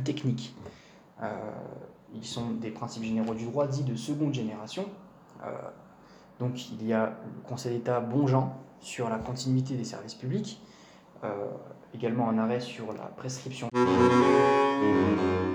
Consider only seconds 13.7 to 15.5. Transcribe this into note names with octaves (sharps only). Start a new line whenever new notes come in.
B2
F#2
B2
B2
C#3
G#2
F#2
G#2
F#2